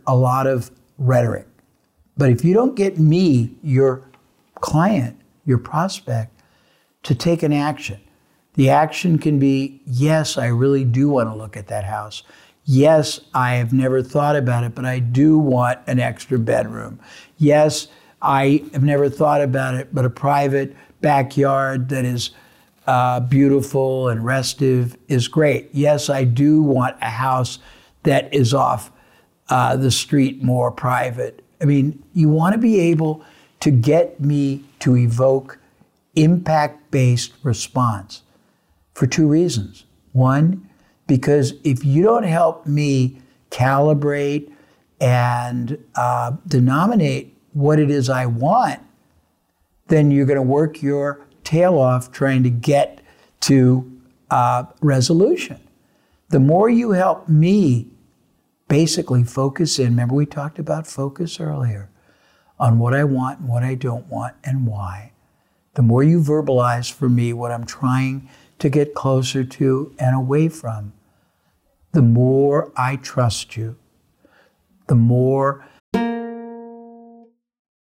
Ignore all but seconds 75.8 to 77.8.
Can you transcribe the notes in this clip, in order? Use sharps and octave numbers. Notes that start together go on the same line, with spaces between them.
A#3 A#4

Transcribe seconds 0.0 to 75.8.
a lot of rhetoric, but if you don't get me, your client, your prospect, to take an action, the action can be yes, I really do want to look at that house. Yes, I have never thought about it, but I do want an extra bedroom. Yes, I have never thought about it, but a private backyard that is uh, beautiful and restive is great. Yes, I do want a house that is off uh, the street more private. I mean, you want to be able to get me to evoke impact based response for two reasons. One, because if you don't help me calibrate and uh, denominate what it is I want, then you're going to work your tail off trying to get to uh, resolution. The more you help me basically focus in, remember we talked about focus earlier on what I want and what I don't want and why. The more you verbalize for me what I'm trying to get closer to and away from, the more I trust you, the more